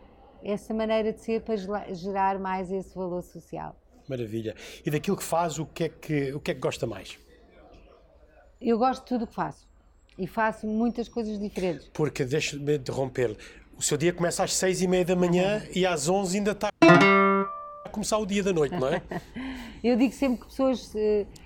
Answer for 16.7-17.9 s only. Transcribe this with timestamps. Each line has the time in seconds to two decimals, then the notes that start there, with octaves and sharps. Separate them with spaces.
16.82 E4
16.88 F3
16.94 C#3
17.01 G3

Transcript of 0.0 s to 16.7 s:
essa maneira de ser para gerar mais esse valor social. Maravilha. E daquilo que faz, o que é que, o que, é que gosta mais? Eu gosto de tudo o que faço. E faço muitas coisas diferentes. Porque, deixa-me interromper o seu dia começa às seis e meia da manhã e às onze ainda está